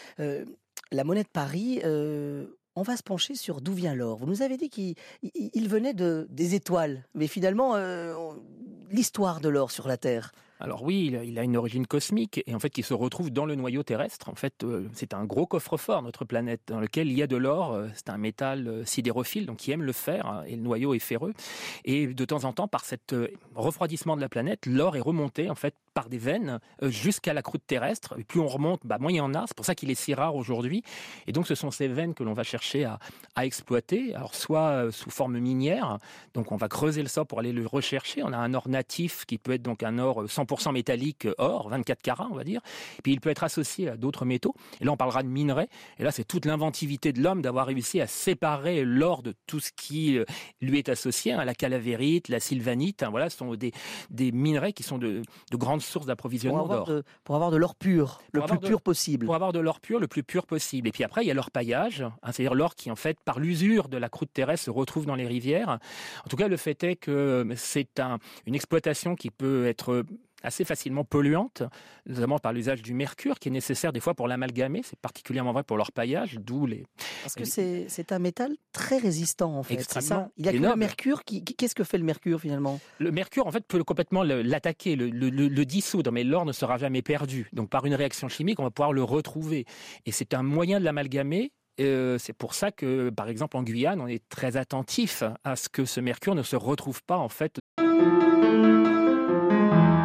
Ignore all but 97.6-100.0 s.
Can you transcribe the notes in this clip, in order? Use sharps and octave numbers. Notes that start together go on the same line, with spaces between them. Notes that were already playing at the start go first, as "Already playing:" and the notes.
E4
F3
E4
A3
E4
E4
C4
F3
G#3
E2